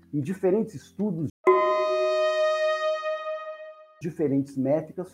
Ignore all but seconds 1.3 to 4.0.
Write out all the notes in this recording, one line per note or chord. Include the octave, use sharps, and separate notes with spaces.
F#4 D#5